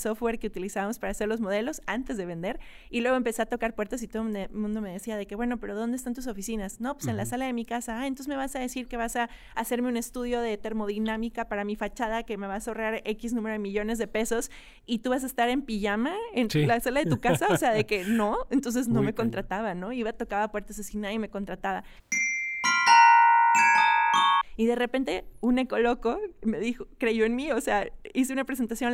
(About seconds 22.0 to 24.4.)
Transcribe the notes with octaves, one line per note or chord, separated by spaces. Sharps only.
C7 D7
B5 C6 F6 B6 D7
G#5 A#5 B5 F#6 A#6 B6
G#6 C#7 D7 E7
A5 D#6
C#6 D#6 G7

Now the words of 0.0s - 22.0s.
software que utilizábamos para hacer los modelos antes de vender. Y luego empecé a tocar puertas y todo el mundo me decía de que, bueno, pero ¿dónde están están tus oficinas? No, pues en la sala de mi casa. Ah, entonces me vas a decir que vas a hacerme un estudio de termodinámica para mi fachada que me vas a ahorrar X número de millones de pesos y tú vas a estar en pijama en la sala de tu casa. O sea, de que no, entonces no me contrataba, ¿no? Iba, tocaba puertas así, nadie me contrataba.